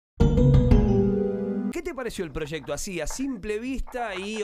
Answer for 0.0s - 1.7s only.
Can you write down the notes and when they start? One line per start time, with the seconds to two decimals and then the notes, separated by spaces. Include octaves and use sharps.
0.20 D3 A#3 A#4
0.30 A#4
0.37 C#3 B3 B4
0.54 B2 B3 B4
0.71 A#2 G#3 G#4
0.88 G3 G4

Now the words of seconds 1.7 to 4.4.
¿qué te pareció el proyecto así, a simple vista y